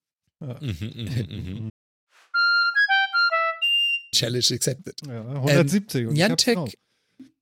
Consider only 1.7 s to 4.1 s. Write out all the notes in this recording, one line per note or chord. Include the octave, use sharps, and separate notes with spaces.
F6
G#6
G5
F6
E5
F7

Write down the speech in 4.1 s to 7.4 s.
Challenge accepted. Ja, 170. und ich hab's Niantic.